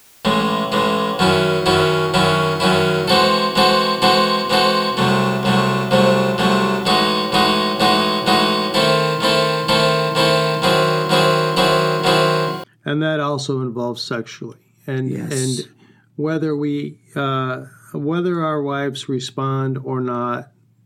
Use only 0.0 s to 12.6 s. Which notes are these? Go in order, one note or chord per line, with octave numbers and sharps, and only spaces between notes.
A1 A2 E3 G#3
A1 A2 E3 G#3
F#2 D#3 F#3 C#4 E4
F#2 D#3 F#3 C#4 E4
F#2 D#3 F#3 C#4 E4
F#2 D#3 F#3 C#4 E4
E3 G#3 C4 F#4 A4
E3 G#3 C4 F#4 A4
E3 G#3 C4 F#4 A4
E3 G#3 C4 F#4 A4
C2 C3 F#3 A3
C2 C3 F#3 A3
C2 C3 F#3 A3
C2 C3 F#3 A3
A2 E3 G#3 D#4 F#4
A2 E3 G#3 D#4 F#4
A2 E3 G#3 D#4 F#4
A2 E3 G#3 D#4 F#4
D#3 A3 C4 E4 A4
D#3 A3 C4 E4 A4
D#3 A3 C4 E4 A4
D#3 A3 C4 E4 A4
D#3 F#3 C4 E4 G#4
D#3 F#3 C4 E4 G#4
D#3 F#3 C4 E4 G#4
D#3 F#3 C4 E4 G#4